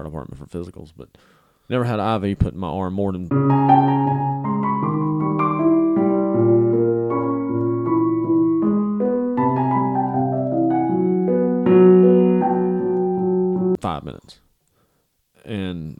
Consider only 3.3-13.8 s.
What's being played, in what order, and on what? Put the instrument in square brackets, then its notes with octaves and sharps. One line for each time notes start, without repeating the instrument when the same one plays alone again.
[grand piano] C#3
G#5 A#5
C#3 G5 A5
G#5 A#5
C#3 G#5 A#5
G#3 A#5 C6
B5 C#6
D#3 C6 D6
B5 C#6
G3 B5 C#6
C6 D6
E4
G3
A#2
A#3
C#4 B5 C#6
A#2
E3 B5 C#6
E3
G#3
B3
C3 A5 B5
G#5 A#5
B5
G3 G#5 A#5
G5 A5
F#5
C3 F5 G5
D5 E5
E3 D#5 F5
F#5 G#5
F#3
B3
F#3
B3
F#3 G5 A5
F#3
F#3
F#3